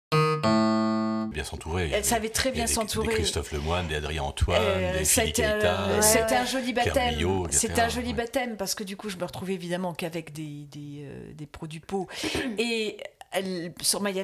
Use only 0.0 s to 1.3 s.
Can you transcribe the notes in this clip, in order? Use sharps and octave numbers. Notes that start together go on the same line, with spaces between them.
D#3
A2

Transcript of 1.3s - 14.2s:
bien s'entourer. Elle savait très bien s'entourer. Des Christophe Lemoine, des Adrien Antoine, euh, des C'était un, joli baptême. C'était un joli baptême parce que du coup je me retrouvais évidemment qu'avec des, des, euh, des produits peau et elle, sur Maya